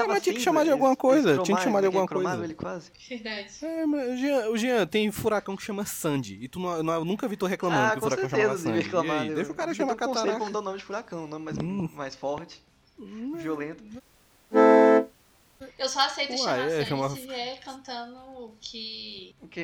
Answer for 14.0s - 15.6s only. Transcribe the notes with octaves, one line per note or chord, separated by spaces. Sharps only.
A3 C4 E4 A4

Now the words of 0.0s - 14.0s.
tava mas tinha que cinza, chamar de alguma coisa, tinha que chamar de né, alguma coisa. ele quase. Verdade. É, mas o Jean, o Jean, tem furacão que chama Sandy. E tu não, não- eu nunca vi tu reclamando Ah, que o furacão certeza devia Sandy. reclamar. E aí, né? deixa o cara chamar ter um conselho pra catarata. mudar o nome de furacão, um nome mais, Hum. mais forte, violento.